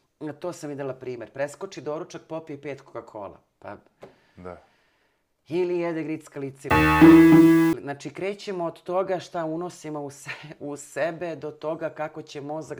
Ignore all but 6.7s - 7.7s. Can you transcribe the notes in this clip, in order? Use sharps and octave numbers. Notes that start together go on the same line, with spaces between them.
D#2
E3
E3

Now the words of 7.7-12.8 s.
Znači, krećemo od toga šta unosimo u, se, u sebe, do toga kako će mozak